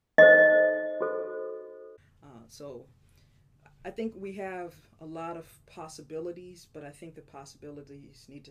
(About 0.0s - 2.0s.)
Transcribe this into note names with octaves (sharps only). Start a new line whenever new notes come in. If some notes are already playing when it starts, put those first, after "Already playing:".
D#4 A4 C5 D#5
F#4 A4 C5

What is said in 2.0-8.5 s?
Uh, so i think we have a lot of possibilities but i think the possibilities need to